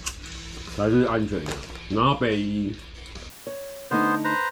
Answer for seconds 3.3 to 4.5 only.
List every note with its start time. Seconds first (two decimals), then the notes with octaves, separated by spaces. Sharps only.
3.47 C#5
3.91 D3 A3 B3 D#4 C5
4.24 B4 C5 A#5